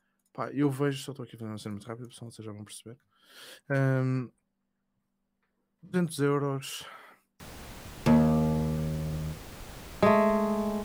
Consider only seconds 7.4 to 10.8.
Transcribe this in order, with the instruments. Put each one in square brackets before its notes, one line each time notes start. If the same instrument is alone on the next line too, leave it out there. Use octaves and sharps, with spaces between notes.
[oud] D#2
[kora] G#3 A3